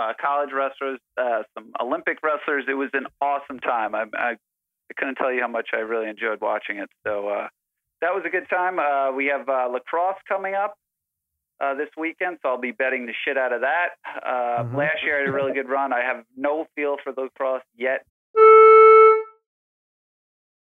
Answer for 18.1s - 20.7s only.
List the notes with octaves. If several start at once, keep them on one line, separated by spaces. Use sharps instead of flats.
A4